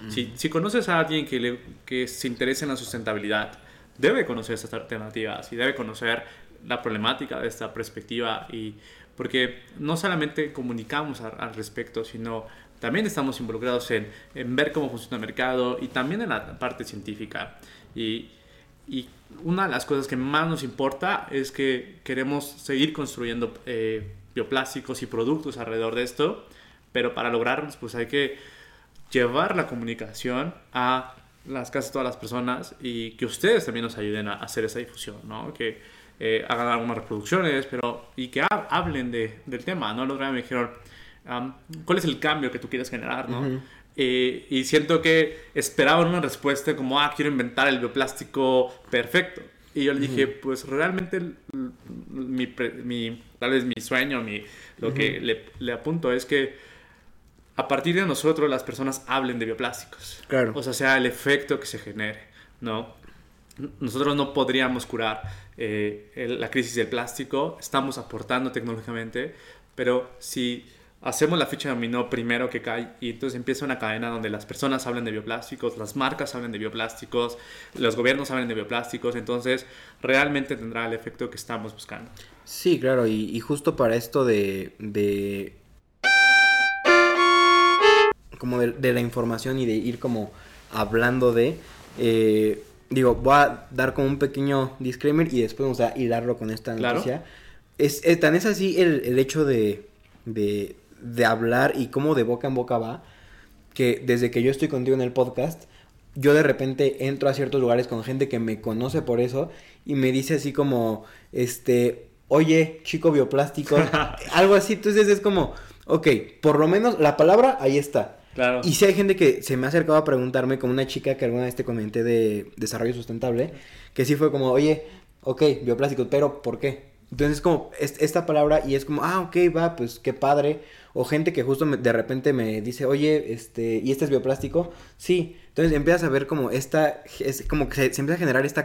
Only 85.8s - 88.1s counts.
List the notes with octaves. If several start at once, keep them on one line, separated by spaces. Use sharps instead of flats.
G5
F4 D5
F4 C#6
G#4 A4